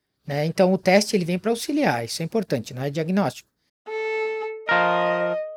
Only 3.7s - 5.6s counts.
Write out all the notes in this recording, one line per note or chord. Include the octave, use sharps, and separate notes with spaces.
A4
F3 A#4 D#5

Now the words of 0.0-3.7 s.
Né? Então o teste ele vem para auxiliar, isso é importante, não é diagnóstico.